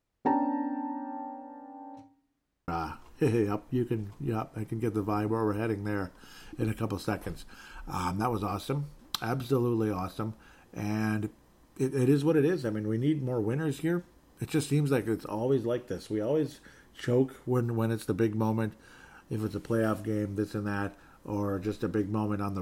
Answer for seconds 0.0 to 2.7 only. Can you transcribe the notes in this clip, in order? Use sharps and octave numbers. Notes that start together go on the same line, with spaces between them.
B3 C#4 D4 G5 A5 A#5